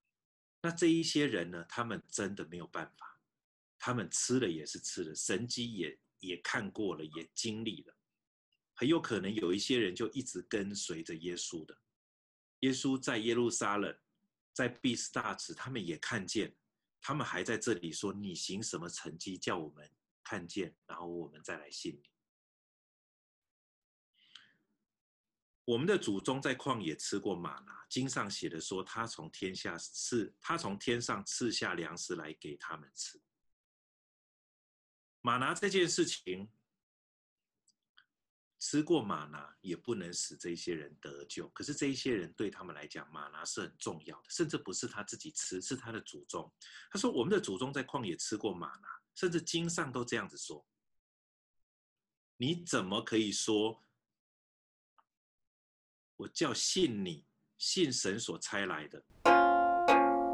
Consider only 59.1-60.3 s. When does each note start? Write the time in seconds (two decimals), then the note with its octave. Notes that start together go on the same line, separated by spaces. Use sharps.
59.25 F3 A#3 C#4 F4
59.88 F3 A#3 C#4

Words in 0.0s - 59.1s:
那这一些人呢？他们真的没有办法，他们吃了也是吃了，神迹也也看过了，也经历了，很有可能有一些人就一直跟随着耶稣的。耶稣在耶路撒冷，在毕斯大池，他们也看见，他们还在这里说：“你行什么神迹，叫我们看见，然后我们再来信你。”我们的祖宗在旷野吃过马拿，经上写的说，他从天下赐，他从天上赐下粮食来给他们吃。马拿这件事情，吃过马拿也不能使这些人得救。可是这一些人对他们来讲，马拿是很重要的，甚至不是他自己吃，是他的祖宗。他说，我们的祖宗在旷野吃过马拿，甚至经上都这样子说。你怎么可以说？我叫信你，信神所差来的。